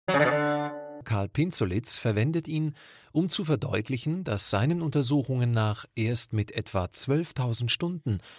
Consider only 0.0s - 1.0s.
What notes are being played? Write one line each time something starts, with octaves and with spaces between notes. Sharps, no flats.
F#3
C#3
D3
B2
D3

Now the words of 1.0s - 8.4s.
Karl Pinzolitz verwendet ihn, um zu verdeutlichen, dass seinen Untersuchungen nach erst mit etwa 12.000 Stunden